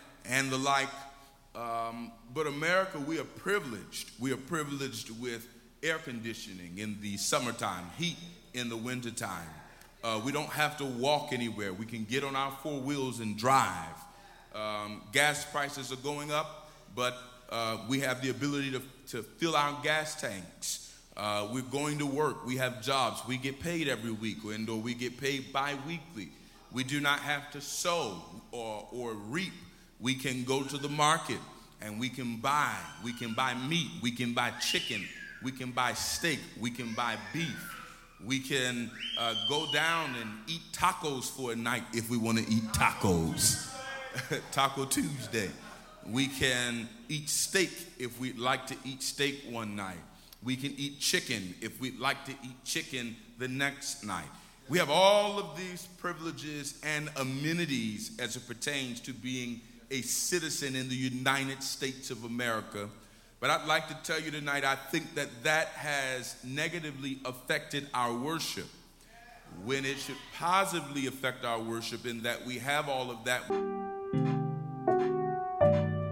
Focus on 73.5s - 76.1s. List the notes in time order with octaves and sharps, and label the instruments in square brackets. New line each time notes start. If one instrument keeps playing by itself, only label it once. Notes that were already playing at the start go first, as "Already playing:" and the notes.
Already playing: [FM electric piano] G3 A#3 D#4 [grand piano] G4
[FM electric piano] C3 D#3 A3 C4
[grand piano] F#4
[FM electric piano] G2 D#3 A3 [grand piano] D5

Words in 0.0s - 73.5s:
and the like. Um, but America, we are privileged. We are privileged with air conditioning in the summertime, heat in the wintertime. Uh, we don't have to walk anywhere. We can get on our four wheels and drive. Um, gas prices are going up, but uh, we have the ability to, to fill our gas tanks. Uh, we're going to work. We have jobs. We get paid every week, and or we get paid bi-weekly. We do not have to sow or, or reap we can go to the market and we can buy. We can buy meat. We can buy chicken. We can buy steak. We can buy beef. We can uh, go down and eat tacos for a night if we want to eat tacos. Taco Tuesday. We can eat steak if we'd like to eat steak one night. We can eat chicken if we'd like to eat chicken the next night. We have all of these privileges and amenities as it pertains to being a citizen in the United States of America. But I'd like to tell you tonight, I think that that has negatively affected our worship when it should positively affect our worship in that we have all of that.